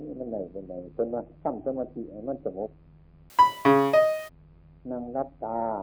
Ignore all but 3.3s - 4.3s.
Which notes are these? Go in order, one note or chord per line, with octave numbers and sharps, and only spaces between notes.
B5
C#3
D#5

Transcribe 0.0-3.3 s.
มันไหนคนไหนคนว่าตั้งสมาธิมันสงบ